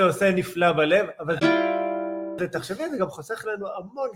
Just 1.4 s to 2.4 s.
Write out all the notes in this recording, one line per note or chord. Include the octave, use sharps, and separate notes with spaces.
G3 E4 F4 G5